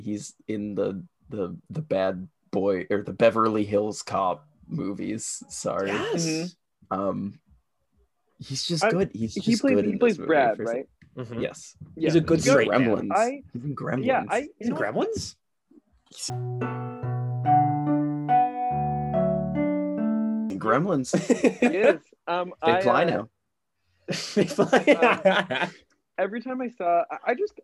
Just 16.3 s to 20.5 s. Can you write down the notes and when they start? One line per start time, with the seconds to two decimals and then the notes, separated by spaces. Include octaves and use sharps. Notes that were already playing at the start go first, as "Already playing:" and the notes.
Already playing: B2 F#4
16.61 B3 A4
17.03 B2
17.45 D3 F#5
17.87 D4
18.29 B3 F#5
18.71 D2
19.13 F#3 E5
19.55 D4
19.98 A3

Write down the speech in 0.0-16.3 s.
He's in the the the bad boy or the Beverly Hills Cop movies. Sorry. Yes. Mhm. Um, he's just I- good. He's He just plays. good. He in plays this Brad, for some- right? Mhm. Yes. He's a good He's in straight man. Gremlins. I- He's in Gremlins. Yeah, I. He's in know, Gremlins. He's